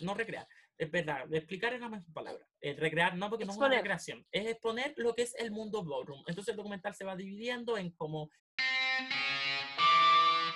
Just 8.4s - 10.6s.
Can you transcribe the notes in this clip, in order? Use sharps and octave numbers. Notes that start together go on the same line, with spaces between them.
C4
C#4 G#4
E3 D6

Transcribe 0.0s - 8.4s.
no recrear. Es verdad, explicar es la misma palabra. El recrear no, porque no es una recreación. Es exponer lo que es el mundo ballroom. Entonces el documental se va dividiendo en como